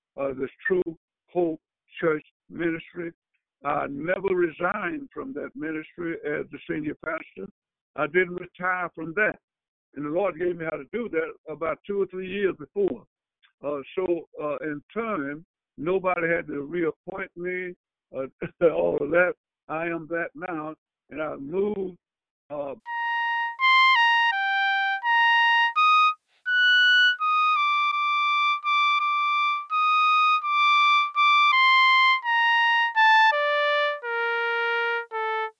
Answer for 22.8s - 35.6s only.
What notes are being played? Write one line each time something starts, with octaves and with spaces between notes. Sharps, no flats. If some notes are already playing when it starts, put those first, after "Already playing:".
A#5
C6
A#5
G5
A#5
D#6
F#6
D#6
D6
D6
D6
D6
D#6
D6
D6
C6
A#5
A5
D5
A#4
A4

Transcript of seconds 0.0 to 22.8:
Uh, this True Hope Church Ministry. I never resigned from that ministry as the senior pastor. I didn't retire from that. And the Lord gave me how to do that about two or three years before. Uh, so, uh, in time, nobody had to reappoint me uh, all of that. I am that now, and I moved uh,